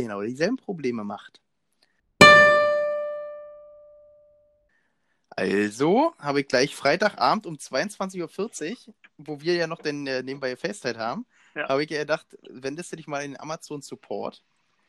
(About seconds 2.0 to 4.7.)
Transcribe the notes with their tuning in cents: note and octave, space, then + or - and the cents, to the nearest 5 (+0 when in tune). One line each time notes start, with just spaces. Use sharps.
D5 +15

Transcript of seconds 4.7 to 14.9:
Also habe ich gleich Freitagabend um 22.40 Uhr, wo wir ja noch den äh, nebenbei FaceTime haben, ja. habe ich ja gedacht, wendest du dich mal in den Amazon Support,